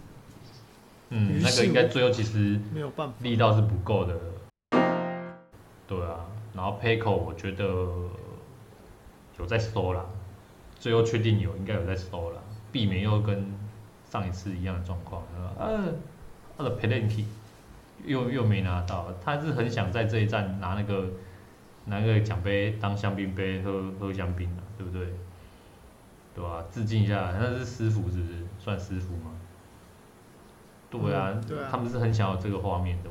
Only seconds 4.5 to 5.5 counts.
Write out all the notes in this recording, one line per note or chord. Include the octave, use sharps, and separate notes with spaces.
F2 C3 F3 A#3 D#4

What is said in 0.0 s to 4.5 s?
嗯，那个应该最后其实没有办法，力道是不够的，